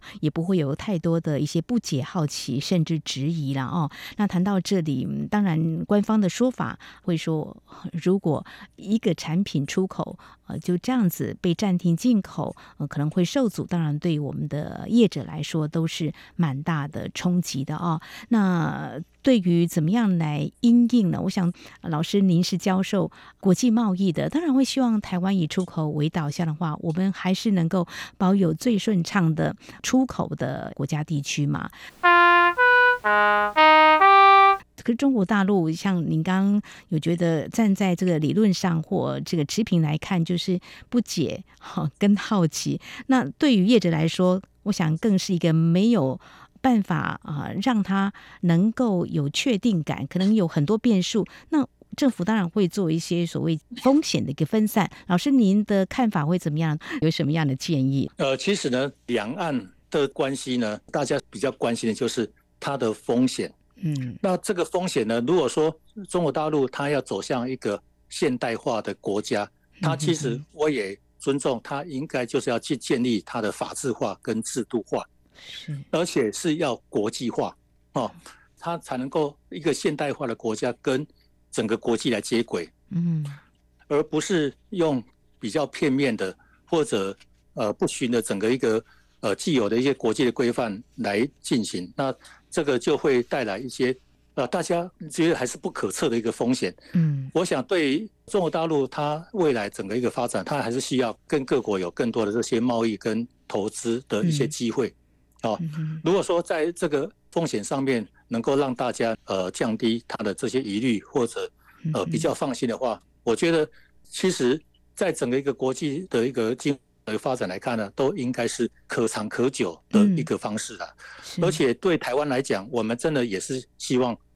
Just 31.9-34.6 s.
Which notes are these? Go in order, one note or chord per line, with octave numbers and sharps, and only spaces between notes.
F4
B4
G#3
D#4
G4